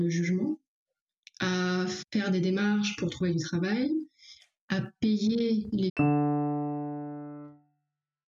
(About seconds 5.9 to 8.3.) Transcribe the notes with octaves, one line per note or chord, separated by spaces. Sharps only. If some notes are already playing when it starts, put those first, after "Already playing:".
D3 E7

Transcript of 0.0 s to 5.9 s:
le jugement, à faire des démarches pour trouver du travail, à payer les